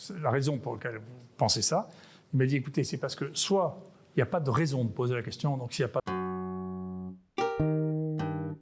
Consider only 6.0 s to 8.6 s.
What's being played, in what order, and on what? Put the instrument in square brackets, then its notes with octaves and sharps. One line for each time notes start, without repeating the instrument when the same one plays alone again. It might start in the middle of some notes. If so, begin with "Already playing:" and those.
[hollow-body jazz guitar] F#2
G4 A#4
[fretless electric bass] D#3
[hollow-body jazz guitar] G2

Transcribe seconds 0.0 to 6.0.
la raison pour laquelle vous pensez ça. Il m'a dit écoutez, c'est parce que soit il n'y a pas de raison de poser la question, donc s'il n'y a pas